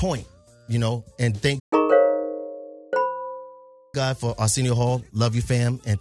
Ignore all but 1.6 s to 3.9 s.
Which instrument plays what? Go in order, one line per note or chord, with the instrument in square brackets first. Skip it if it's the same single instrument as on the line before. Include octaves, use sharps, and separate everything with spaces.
[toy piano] D#4 G#4 A#4 D#5 A#5 C#6
A#4 C5 C#5 F5
C5 B5